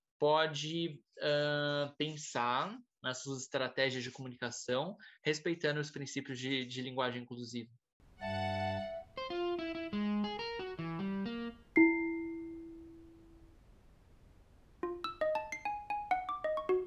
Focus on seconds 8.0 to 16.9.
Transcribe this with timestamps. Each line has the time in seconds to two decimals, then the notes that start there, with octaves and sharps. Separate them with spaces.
8.21 G2 E5 F#5 A5
9.17 C5
9.30 F4
9.59 E4
9.75 E4
9.93 G#3
10.24 G#4
10.39 A#4
10.59 F#4
10.79 E3
10.99 G3
11.26 A#3
11.76 E4 C7
14.83 F4
15.04 E6
15.21 D#5
15.35 A5
15.52 C7
15.65 G#5
15.90 G#5
16.11 F#5
16.29 D6
16.44 D#5
16.57 C#6
16.69 F#4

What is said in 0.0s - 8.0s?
pode uh, pensar nas suas estratégias de comunicação, respeitando os princípios de, de linguagem inclusiva.